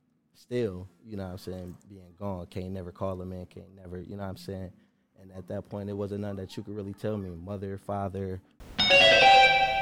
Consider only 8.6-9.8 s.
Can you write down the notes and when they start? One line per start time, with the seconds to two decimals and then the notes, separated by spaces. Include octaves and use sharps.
8.80 F#5
8.90 C#5
9.01 E5
9.11 C5
9.22 G5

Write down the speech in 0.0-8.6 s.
Still, you know what I'm saying, being gone, can't never call him in, can't never, you know what I'm saying. And at that point, it wasn't nothing that you could really tell me, mother, father,